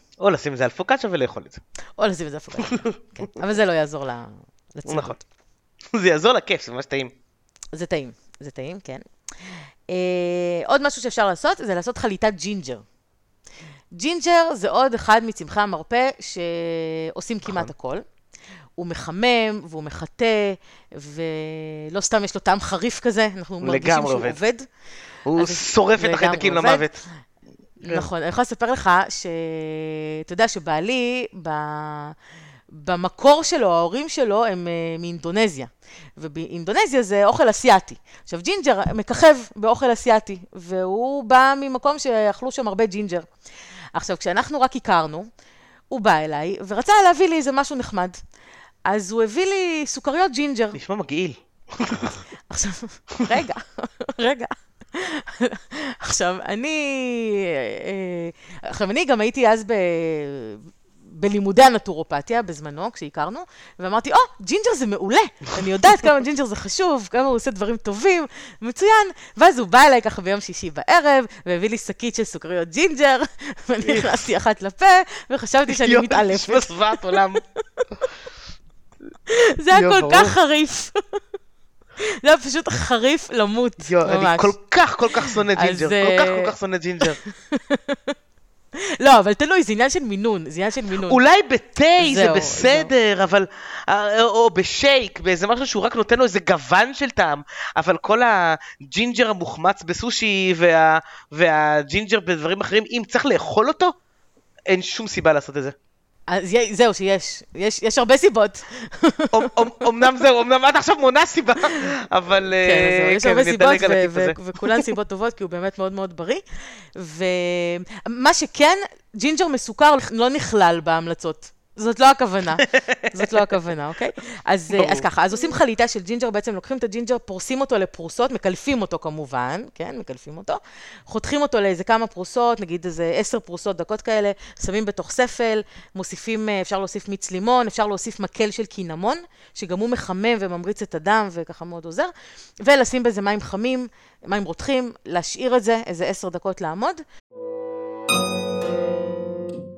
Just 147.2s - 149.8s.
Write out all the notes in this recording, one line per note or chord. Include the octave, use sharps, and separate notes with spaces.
A2 B4
G2 F#3 A#3 D#6
F3